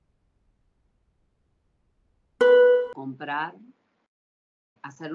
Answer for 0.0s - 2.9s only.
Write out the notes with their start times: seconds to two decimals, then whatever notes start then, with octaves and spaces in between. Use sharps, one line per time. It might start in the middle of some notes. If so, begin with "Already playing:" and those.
2.41 B4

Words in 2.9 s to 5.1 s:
comprar, hacer